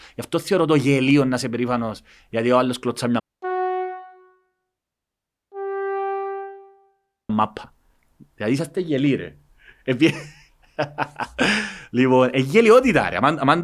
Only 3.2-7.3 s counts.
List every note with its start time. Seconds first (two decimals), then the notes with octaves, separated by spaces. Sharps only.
3.43 F#4
5.54 G4